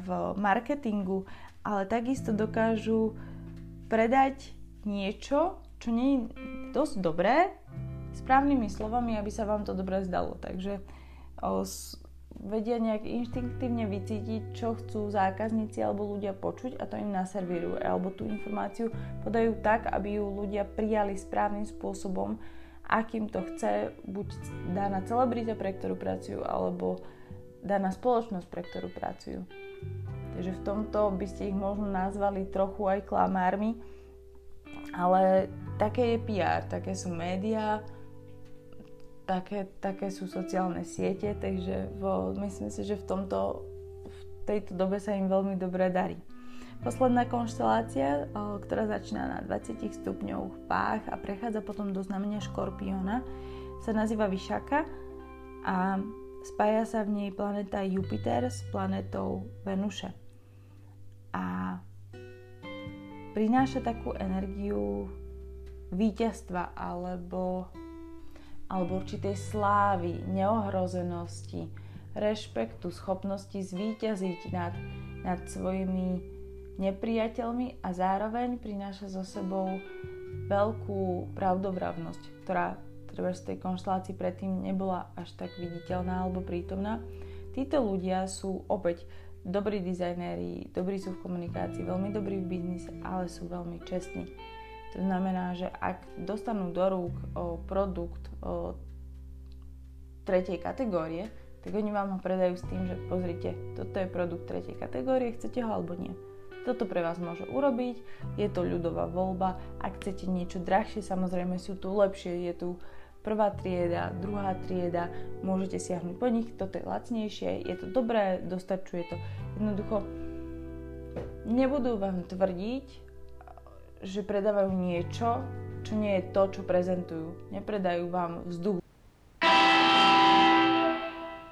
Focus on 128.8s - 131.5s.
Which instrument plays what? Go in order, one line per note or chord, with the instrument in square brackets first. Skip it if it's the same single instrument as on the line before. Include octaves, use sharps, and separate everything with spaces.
[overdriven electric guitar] E4 G4